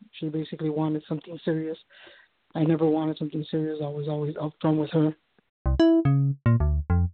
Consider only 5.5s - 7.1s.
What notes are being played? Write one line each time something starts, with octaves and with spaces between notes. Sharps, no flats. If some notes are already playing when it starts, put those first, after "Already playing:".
C2
E4
C#3
A#2
D2
F2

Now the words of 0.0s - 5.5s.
She basically wanted something serious. I never wanted something serious. I was always upfront with her